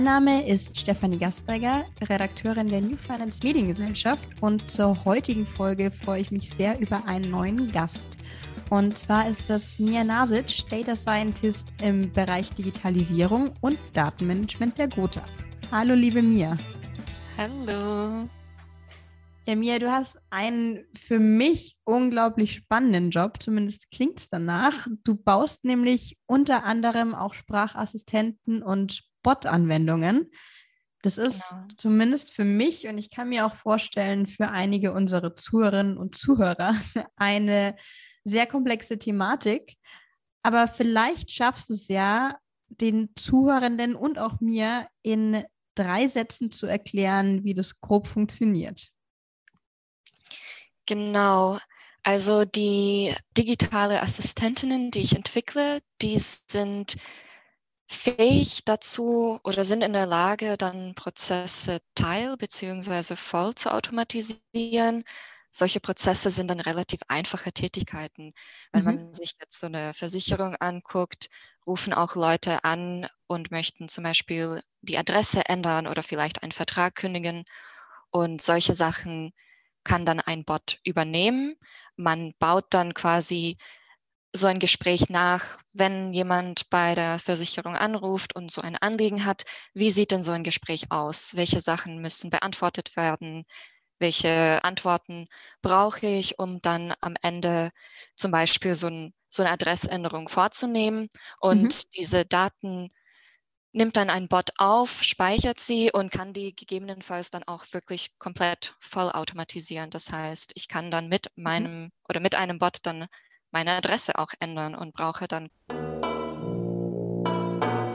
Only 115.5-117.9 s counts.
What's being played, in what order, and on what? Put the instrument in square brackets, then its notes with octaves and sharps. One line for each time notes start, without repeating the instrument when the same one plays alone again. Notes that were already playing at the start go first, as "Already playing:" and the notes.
[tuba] D#2 [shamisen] B3
[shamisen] E4
[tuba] A#1
A#1
[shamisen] E4
[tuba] A#2 [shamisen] F#3 B3 D#4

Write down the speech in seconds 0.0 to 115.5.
Name ist Stefanie Gastreger, Redakteurin der New Finance Mediengesellschaft und zur heutigen Folge freue ich mich sehr über einen neuen Gast. Und zwar ist das Mia Nasic, Data Scientist im Bereich Digitalisierung und Datenmanagement der Gotha. Hallo, liebe Mia. Hallo. Ja, Mia, du hast einen für mich unglaublich spannenden Job, zumindest klingt es danach. Du baust nämlich unter anderem auch Sprachassistenten und Bot-Anwendungen. Das ist genau. zumindest für mich und ich kann mir auch vorstellen, für einige unserer Zuhörerinnen und Zuhörer eine sehr komplexe Thematik. Aber vielleicht schaffst du es ja, den Zuhörenden und auch mir in drei Sätzen zu erklären, wie das grob funktioniert. Genau. Also die digitale Assistentinnen, die ich entwickle, die sind fähig dazu oder sind in der Lage, dann Prozesse teil- bzw. voll zu automatisieren. Solche Prozesse sind dann relativ einfache Tätigkeiten. Wenn mhm. man sich jetzt so eine Versicherung anguckt, rufen auch Leute an und möchten zum Beispiel die Adresse ändern oder vielleicht einen Vertrag kündigen. Und solche Sachen kann dann ein Bot übernehmen. Man baut dann quasi so ein Gespräch nach, wenn jemand bei der Versicherung anruft und so ein Anliegen hat, wie sieht denn so ein Gespräch aus? Welche Sachen müssen beantwortet werden? Welche Antworten brauche ich, um dann am Ende zum Beispiel so, ein, so eine Adressänderung vorzunehmen? Und mhm. diese Daten nimmt dann ein Bot auf, speichert sie und kann die gegebenenfalls dann auch wirklich komplett voll automatisieren. Das heißt, ich kann dann mit mhm. meinem oder mit einem Bot dann meine Adresse auch ändern und brauche dann